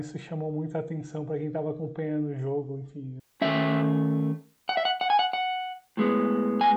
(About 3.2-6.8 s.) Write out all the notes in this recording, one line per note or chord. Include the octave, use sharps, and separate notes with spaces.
D#3 A3 C#4 E5
F#5
E5
F#5
F#5
G#5
F#5
F#5
A2 G#3 B3
G#5